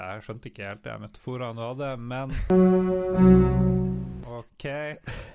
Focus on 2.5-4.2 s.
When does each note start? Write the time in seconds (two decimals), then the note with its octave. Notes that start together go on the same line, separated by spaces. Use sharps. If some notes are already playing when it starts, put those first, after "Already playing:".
Already playing: F#3
3.15 C2 C3 F#3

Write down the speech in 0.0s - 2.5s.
Jeg skjønte ikke helt det metaforene du hadde, men